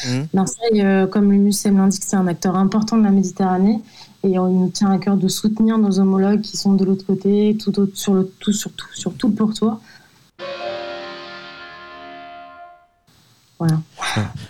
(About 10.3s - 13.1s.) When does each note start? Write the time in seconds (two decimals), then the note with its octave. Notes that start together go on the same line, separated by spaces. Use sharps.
10.40 F4 C5 C#5 D#5 F5
10.60 G4 D5 F5